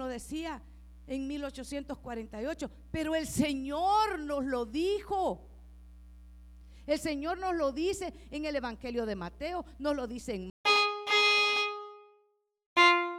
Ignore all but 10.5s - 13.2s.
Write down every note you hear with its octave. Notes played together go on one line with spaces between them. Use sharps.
G#4
G#4
F4